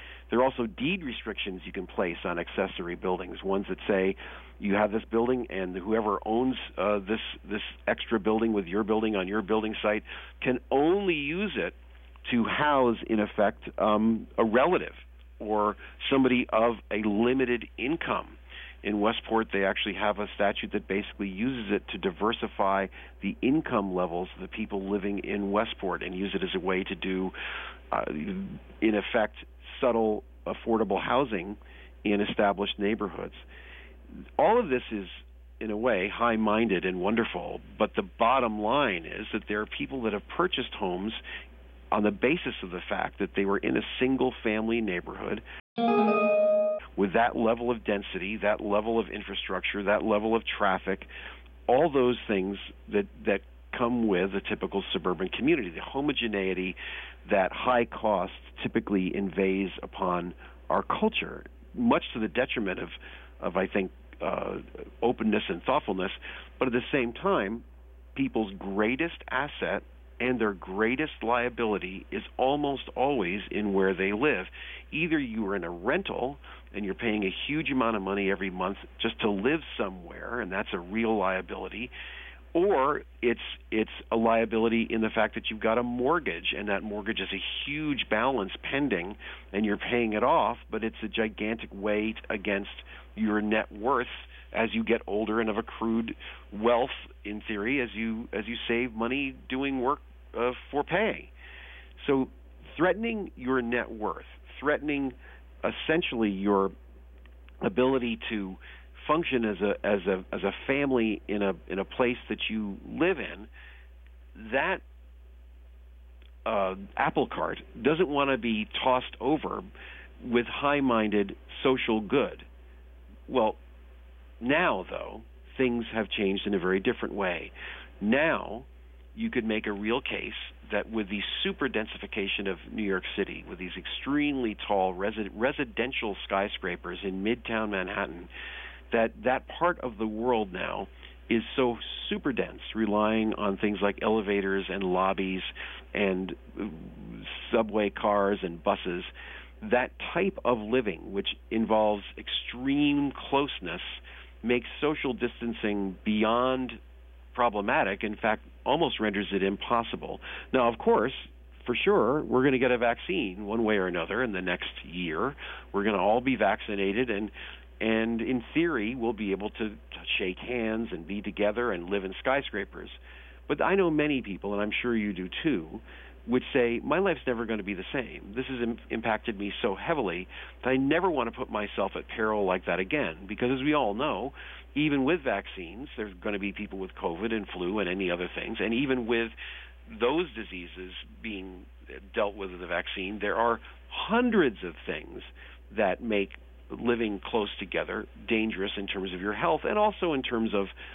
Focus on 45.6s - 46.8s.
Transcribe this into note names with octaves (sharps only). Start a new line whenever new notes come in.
A#3
G#4
A3
D#5